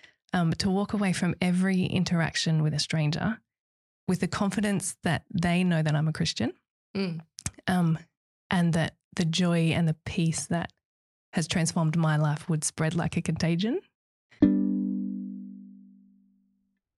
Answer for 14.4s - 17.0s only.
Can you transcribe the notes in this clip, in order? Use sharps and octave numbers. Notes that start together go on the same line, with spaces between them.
G3 B3 D4